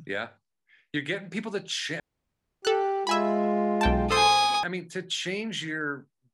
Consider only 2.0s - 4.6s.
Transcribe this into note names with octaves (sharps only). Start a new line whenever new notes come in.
G4 A4 F#6
G#3 F4 E5 G#5 B5
B1 G5 A5
A4 C5 G#5 D#6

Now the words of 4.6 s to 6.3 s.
I mean, to change your